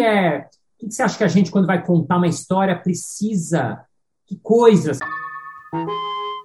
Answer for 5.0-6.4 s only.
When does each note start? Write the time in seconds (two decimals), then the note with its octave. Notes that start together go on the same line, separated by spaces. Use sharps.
5.01 C#6 D#6 A6
5.73 E3 A#5
5.87 G#4 C6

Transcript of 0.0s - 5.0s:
é? O que, que você acha que a gente, quando vai contar uma história, precisa? Que coisas